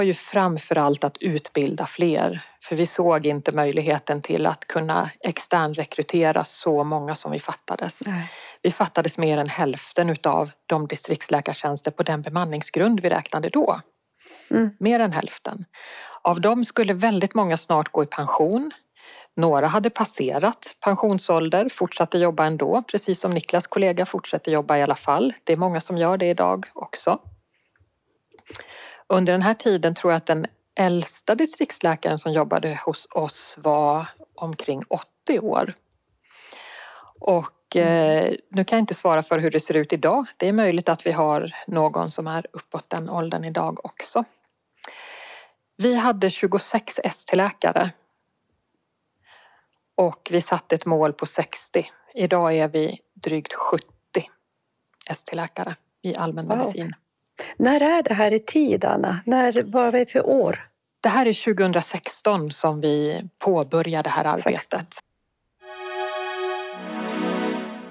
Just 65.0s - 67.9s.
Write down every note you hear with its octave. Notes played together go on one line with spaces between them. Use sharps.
F#4 D#5 G#5
F#3 A3 B3 D#4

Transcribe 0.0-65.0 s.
ju framförallt att utbilda fler, för vi såg inte möjligheten till att kunna externrekrytera så många som vi fattades. Nej. Vi fattades mer än hälften utav de distriktsläkartjänster på den bemanningsgrund vi räknade då. Mm. Mer än hälften. Av dem skulle väldigt många snart gå i pension. Några hade passerat pensionsålder, fortsatte jobba ändå, precis som Niklas kollega fortsätter jobba i alla fall. Det är många som gör det idag också. Under den här tiden tror jag att den äldsta distriktsläkaren som jobbade hos oss var omkring 80 år. Och eh, nu kan jag inte svara för hur det ser ut idag. Det är möjligt att vi har någon som är uppåt den åldern idag också. Vi hade 26 ST-läkare och vi satte ett mål på 60. Idag är vi drygt 70 ST-läkare i allmänmedicin. Wow. När är det här i tid, Anna? När, vad är det för år? Det här är 2016 som vi påbörjade det här arbetet.